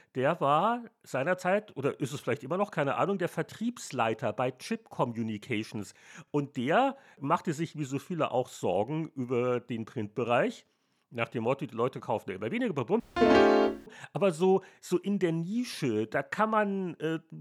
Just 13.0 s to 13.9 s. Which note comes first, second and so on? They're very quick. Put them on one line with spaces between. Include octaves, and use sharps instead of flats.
F4 A3 D#4 C#4 G4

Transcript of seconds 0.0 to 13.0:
der war seinerzeit, oder ist es vielleicht immer noch, keine Ahnung, der Vertriebsleiter bei Chip Communications. Und der machte sich wie so viele auch Sorgen über den Printbereich nach dem Motto, die Leute kaufen ja immer weniger,